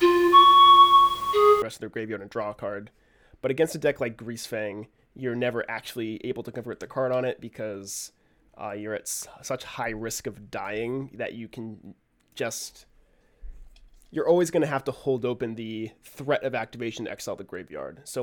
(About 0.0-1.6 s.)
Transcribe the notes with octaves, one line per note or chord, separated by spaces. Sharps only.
F4
C#6
G#4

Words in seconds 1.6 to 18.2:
rest of their graveyard, and draw a card. But against a deck like Greasefang, you're never actually able to convert the card on it because uh, you're at s- such high risk of dying that you can just. You're always going to have to hold open the threat of activation to exile the graveyard. So